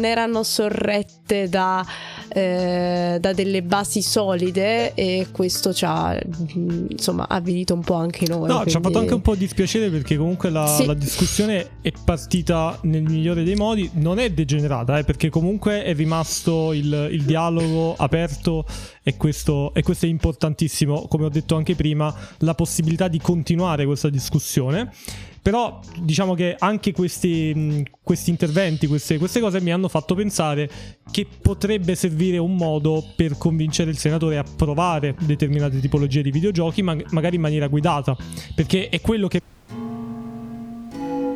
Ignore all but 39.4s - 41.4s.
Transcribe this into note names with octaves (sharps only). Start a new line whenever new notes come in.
A#2 C#3 A3 A#3
E3 C#4 B4